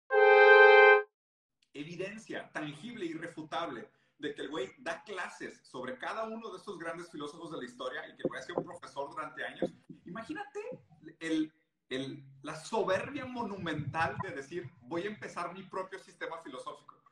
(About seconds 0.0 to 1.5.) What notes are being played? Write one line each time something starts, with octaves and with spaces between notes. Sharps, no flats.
G#4 A4 C5 G5